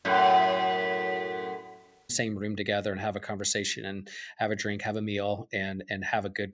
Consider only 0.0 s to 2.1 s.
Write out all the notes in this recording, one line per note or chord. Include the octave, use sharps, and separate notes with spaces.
F#2 A2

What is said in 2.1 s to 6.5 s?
same room together and have a conversation and have a drink have a meal and and have a good